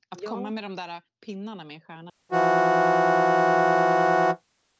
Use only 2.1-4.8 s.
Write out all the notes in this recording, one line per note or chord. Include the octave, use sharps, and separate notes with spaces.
E3 F3 F#4